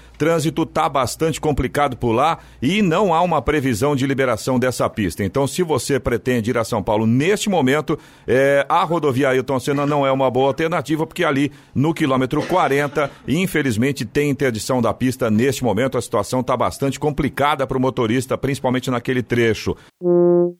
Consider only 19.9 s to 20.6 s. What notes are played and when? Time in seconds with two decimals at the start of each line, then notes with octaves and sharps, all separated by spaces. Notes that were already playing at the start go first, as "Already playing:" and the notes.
20.04 F3